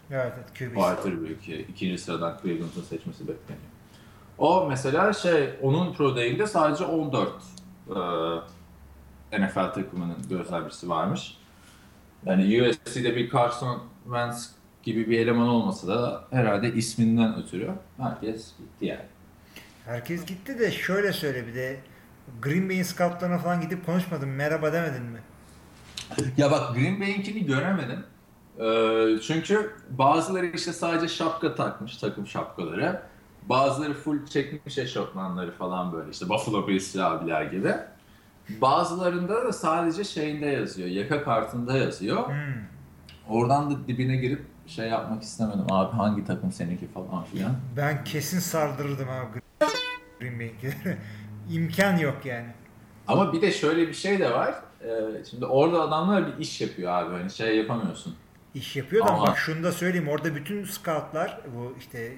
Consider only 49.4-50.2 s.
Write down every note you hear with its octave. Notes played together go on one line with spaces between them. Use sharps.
D4
A4
B4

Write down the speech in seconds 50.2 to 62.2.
Green Bay'inkileri. İmkan yok yani. Ama bir de şöyle bir şey de var. Ee, şimdi orada adamlar bir iş yapıyor abi. Hani şey yapamıyorsun. İş yapıyor da Ama- bak şunu da söyleyeyim orada bütün scoutlar bu işte